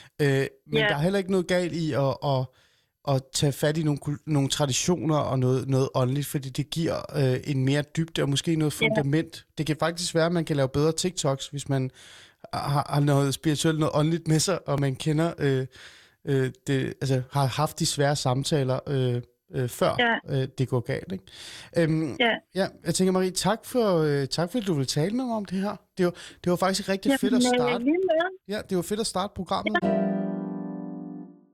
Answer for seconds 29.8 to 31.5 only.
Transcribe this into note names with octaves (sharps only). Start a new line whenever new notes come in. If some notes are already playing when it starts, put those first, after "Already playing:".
F3 G3 B3 D4 A#4 E5